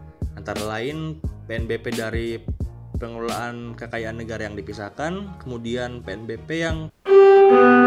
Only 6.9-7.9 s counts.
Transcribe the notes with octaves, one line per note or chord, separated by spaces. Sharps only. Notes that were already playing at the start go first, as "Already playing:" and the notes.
G4
B3